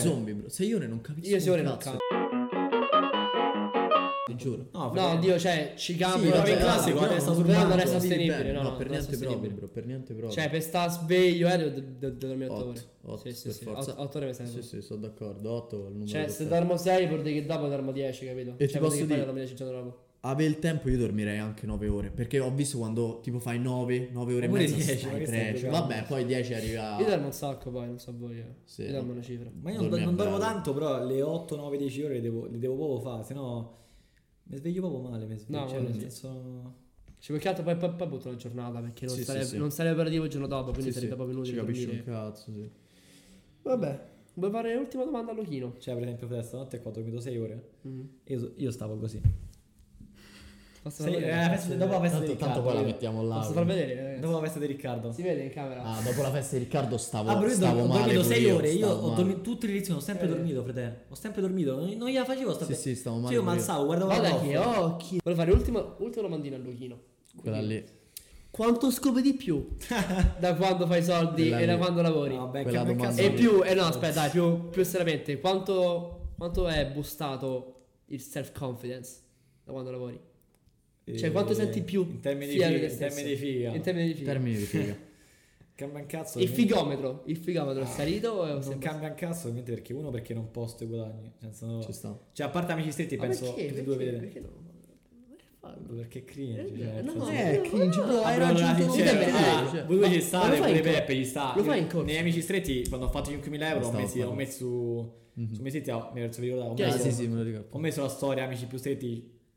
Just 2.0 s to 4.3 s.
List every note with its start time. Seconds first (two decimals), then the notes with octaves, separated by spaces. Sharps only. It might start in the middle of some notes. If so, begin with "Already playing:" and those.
Already playing: B4
2.11 F#3 A#3 C#4
2.32 B2
2.52 F#3 C#4
2.72 B2 A#4
2.82 C#5
2.93 F#3 C#4 D#5
3.03 C#5
3.13 G#2 B4
3.34 F#3 A#3 C#4
3.54 G#2
3.74 F#3 A#3 C#4
3.91 D#5
3.95 F#2 C#5